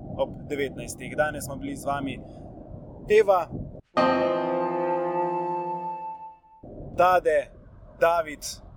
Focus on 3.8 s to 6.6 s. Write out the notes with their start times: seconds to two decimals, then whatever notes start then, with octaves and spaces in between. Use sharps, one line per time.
3.97 E3 F3 C4 D#5 A5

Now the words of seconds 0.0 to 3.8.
ob 19. Danes smo bili z vami Eva,